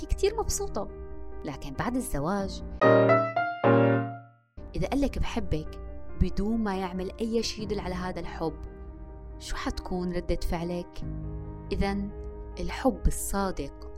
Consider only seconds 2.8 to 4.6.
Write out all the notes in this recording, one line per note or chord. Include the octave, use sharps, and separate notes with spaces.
A#2 G3 A#3 C#4 D#5
E5
F5
A#2 G3 A#3 C#4